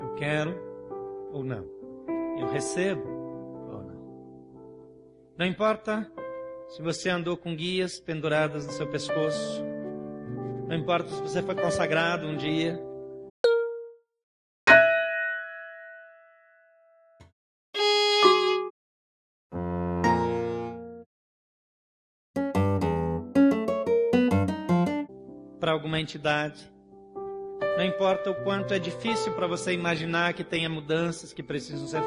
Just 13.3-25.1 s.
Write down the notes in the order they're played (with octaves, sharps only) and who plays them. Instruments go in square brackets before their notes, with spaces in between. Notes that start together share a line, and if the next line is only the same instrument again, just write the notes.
[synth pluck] A#4
[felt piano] E5 F#6 G#6 A#6 D#7
[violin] G#4
[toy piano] F#4 D6
[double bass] F2
[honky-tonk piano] A#2 [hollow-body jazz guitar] A#3 [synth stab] A#5
[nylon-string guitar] C#4
G2
E2
C#4
A3
C#5
A#4
B3
G2
D#4
F3
D4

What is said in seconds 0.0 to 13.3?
Eu quero ou não. Eu recebo ou não. Não importa se você andou com guias penduradas no seu pescoço. Não importa se você foi consagrado um dia